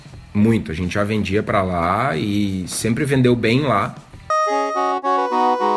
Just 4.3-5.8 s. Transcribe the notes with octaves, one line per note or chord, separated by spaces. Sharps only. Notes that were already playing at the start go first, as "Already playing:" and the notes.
Already playing: D#5
C#4 G#4
C#4 F#4
C#4 F#4 C#5
B4
B3 D#4 F#4
G#3 D#4 F#4